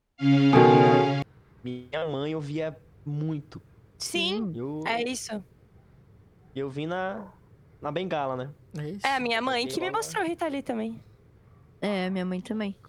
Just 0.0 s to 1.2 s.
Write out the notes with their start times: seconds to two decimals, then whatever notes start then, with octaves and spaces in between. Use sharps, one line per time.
0.17 C#3 C#4 F5
0.53 B2 D#3 F#4 A4 G#5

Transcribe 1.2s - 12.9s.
minha mãe ouvia muito. Sim, Eu, é isso. eu vi na, na bengala, né? É isso. É a minha mãe que me mostrou Rita Lee também. É, minha mãe também.